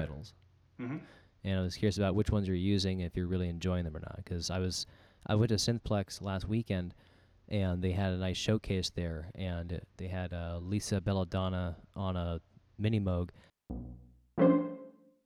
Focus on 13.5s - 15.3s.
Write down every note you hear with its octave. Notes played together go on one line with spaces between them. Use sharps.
B1
F3 G3 A3 C#4 D4 C5